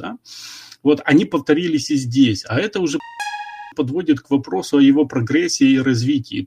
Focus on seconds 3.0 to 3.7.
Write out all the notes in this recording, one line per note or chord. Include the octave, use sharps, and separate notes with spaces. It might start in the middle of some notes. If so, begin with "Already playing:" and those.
Already playing: A#5
G#5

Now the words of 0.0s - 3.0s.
да, вот они повторились и здесь, а это уже